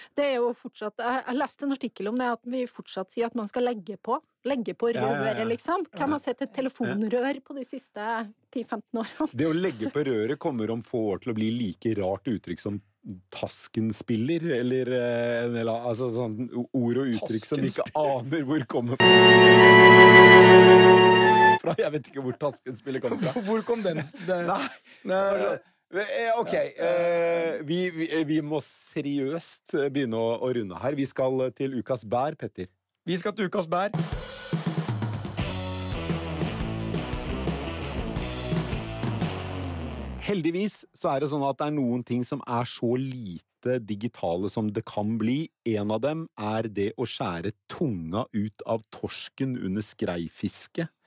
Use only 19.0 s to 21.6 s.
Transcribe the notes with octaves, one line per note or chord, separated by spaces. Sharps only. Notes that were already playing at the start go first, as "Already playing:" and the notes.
Already playing: A#2 F#3 A3 A#5
B5
A#5
A5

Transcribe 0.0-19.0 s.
det er jo fortsatt Jeg leste en artikkel om det, at vi fortsatt sier at man skal legge på. Legge på Ja, ja, ja. liksom. Hvem har sett et telefonrør på de siste 10-15 årene? Det å legge på røret kommer om få år til å bli like rart uttrykk som Tasken-spiller, eller, eh, eller altså sånn ord og uttrykk som vi ikke aner hvor kommer